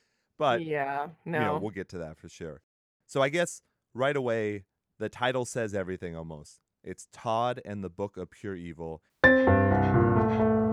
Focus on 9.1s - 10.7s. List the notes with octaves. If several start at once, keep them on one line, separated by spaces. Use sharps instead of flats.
C4 A6
G2
C2
A#2
A3
A3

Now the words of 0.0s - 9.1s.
But yeah, no. you know, we'll get to that for sure. So I guess right away, the title says everything almost. It's Todd and the Book of Pure Evil.